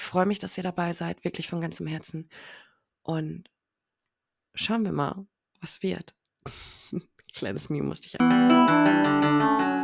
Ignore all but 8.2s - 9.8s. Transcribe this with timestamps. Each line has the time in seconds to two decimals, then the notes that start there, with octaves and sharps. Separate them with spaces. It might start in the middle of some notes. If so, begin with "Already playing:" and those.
Already playing: E3 B3
8.30 G3
8.50 E4
8.68 E3 D4
8.86 G3
9.04 D3
9.22 D3
9.40 A3 C#4
9.59 F#3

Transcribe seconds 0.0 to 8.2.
freue mich, dass ihr dabei seid, wirklich von ganzem Herzen. Und schauen wir mal, was wird. Kleines Meme musste ich